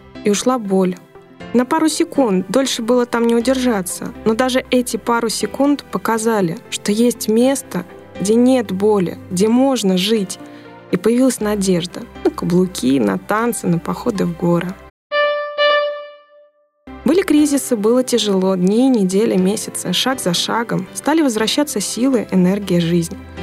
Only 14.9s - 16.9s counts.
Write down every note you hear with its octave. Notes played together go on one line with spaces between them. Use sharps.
D5
D5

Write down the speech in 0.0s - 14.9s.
и ушла боль. На пару секунд, дольше было там не удержаться, но даже эти пару секунд показали, что есть место, где нет боли, где можно жить. И появилась надежда на каблуки, на танцы, на походы в горы.